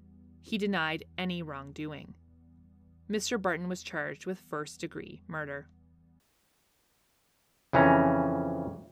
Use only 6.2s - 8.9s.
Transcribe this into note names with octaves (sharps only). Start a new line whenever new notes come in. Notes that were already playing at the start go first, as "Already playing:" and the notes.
F2 C#3 E3 C#4 A#5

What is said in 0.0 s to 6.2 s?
He denied any wrongdoing. Mr. Barton was charged with first degree murder.